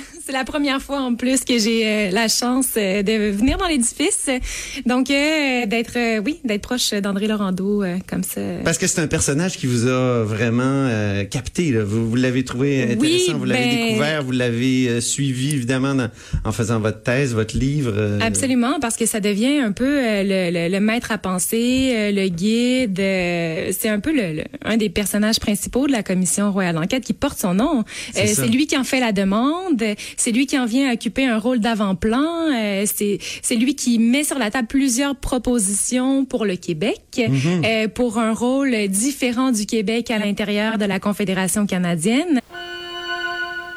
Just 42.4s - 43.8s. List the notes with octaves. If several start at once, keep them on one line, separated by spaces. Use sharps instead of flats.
F4 F#6